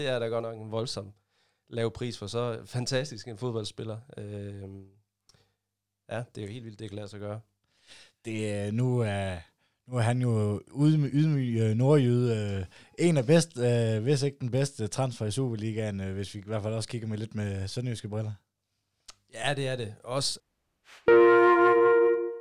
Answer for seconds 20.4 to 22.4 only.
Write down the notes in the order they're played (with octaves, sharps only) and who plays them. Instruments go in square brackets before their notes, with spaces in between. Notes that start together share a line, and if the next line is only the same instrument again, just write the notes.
[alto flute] F4 [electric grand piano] A#4